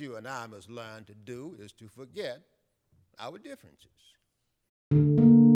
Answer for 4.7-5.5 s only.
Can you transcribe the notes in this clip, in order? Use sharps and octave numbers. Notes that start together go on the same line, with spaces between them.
D3
A#3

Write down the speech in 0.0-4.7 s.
you and I must learn to do is to forget our differences.